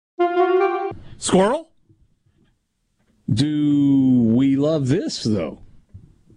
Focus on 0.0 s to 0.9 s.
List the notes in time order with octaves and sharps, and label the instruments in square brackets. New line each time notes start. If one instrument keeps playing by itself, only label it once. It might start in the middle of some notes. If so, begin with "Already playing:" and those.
[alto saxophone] F4
F4
F#4
G4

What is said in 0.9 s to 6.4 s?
Squirrel. Do we love this though?